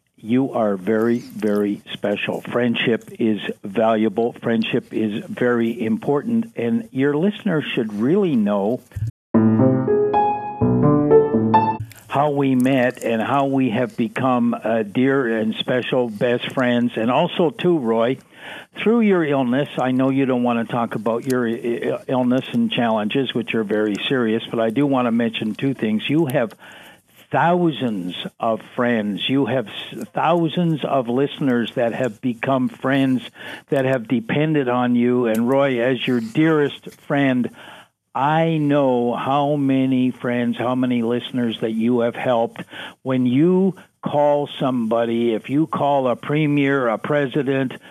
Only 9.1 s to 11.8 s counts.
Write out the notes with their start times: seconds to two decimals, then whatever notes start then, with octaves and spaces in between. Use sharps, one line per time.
9.34 A2
9.59 C3
9.87 G#4
10.13 G#5
10.61 B1
10.83 D3
11.11 A4
11.33 A2
11.54 A5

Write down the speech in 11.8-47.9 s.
how we met and how we have become uh, dear and special best friends. And also, too, Roy, through your illness, I know you don't want to talk about your illness and challenges, which are very serious, but I do want to mention two things. You have thousands of friends. You have thousands of listeners that have become friends that have depended on you. And Roy, as your dearest friend, I know how many friends, how many listeners that you have helped when you call somebody, if you call a premier, a president,